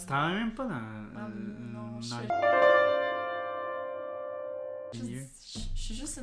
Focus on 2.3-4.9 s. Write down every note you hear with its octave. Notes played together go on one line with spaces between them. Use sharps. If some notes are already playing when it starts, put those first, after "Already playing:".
Already playing: F5
D5
C5
D5